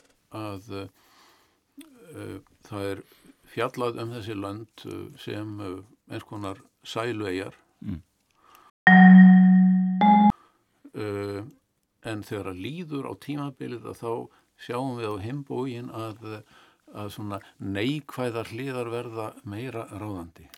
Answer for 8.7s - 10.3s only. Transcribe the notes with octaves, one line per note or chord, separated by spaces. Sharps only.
F#3
G#3